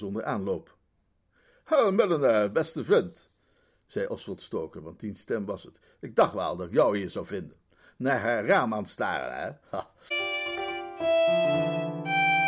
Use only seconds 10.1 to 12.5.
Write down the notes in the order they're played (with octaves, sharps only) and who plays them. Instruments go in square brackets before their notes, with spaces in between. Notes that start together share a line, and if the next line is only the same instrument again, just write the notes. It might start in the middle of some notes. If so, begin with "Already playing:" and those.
Already playing: [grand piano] F4 [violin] D5
[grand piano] G4
F4
G4
F4
[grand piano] E4 [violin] E5
[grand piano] F3
D3
E3
[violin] G5